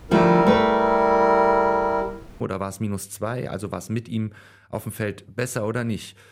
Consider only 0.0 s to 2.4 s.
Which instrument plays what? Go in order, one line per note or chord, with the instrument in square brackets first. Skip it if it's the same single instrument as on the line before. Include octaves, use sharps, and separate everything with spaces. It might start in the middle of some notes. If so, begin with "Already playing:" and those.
[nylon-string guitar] D3 F3 A3 [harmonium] G3 E4 A#4
[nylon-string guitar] A3 B4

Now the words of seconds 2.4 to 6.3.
oder war es minus zwei? Also war es mit ihm auf dem Feld besser oder nicht?